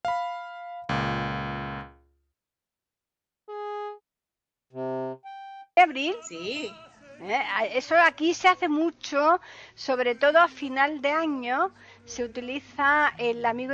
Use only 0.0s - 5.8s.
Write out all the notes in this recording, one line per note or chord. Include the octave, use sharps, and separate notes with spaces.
F5 B5
C#2 A#2
G#4
C3
G5